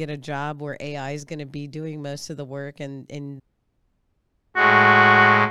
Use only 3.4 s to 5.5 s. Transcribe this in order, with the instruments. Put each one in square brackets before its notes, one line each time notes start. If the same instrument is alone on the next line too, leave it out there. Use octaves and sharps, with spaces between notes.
[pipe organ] A2 G#3 [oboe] F#4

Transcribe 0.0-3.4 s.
get a job where AI is going to be doing most of the work, and and